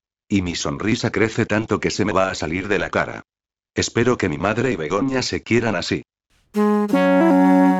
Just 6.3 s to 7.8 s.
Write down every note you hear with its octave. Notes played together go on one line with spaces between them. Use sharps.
G#3
G#3
F#3 C#4
E4
C#4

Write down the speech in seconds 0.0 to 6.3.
Y mi sonrisa crece tanto que se me va a salir de la cara. Espero que mi madre y Begoña se quieran así.